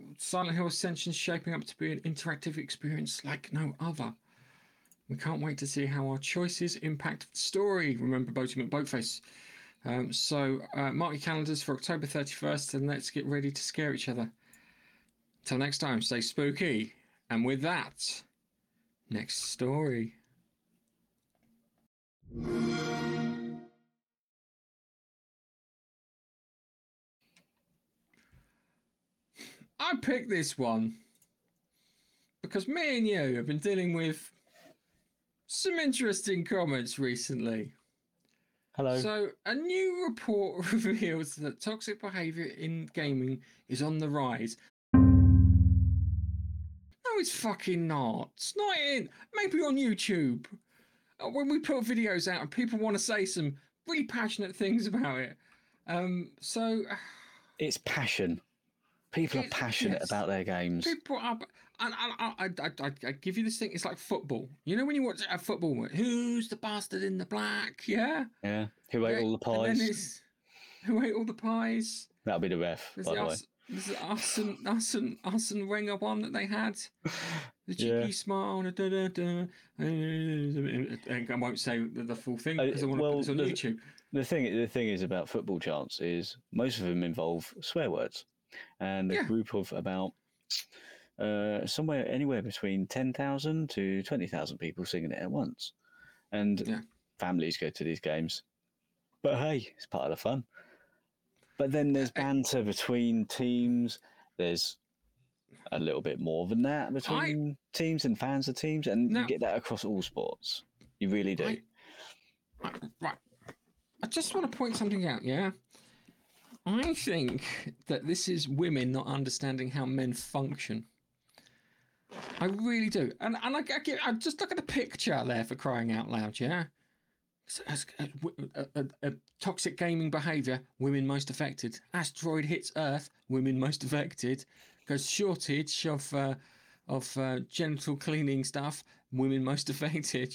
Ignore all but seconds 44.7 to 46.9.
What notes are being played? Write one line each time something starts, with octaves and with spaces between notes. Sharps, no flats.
D1 F#2 C4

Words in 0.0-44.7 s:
Silent Hill Ascension is shaping up to be an interactive experience like no other. We can't wait to see how our choices impact the story. Remember Boaty McBoatface. Um, so uh, mark your calendars for October 31st and let's get ready to scare each other. Till next time, stay spooky. And with that, next story. I picked this one because me and you have been dealing with some interesting comments recently. Hello. So, a new report reveals that toxic behavior in gaming is on the rise.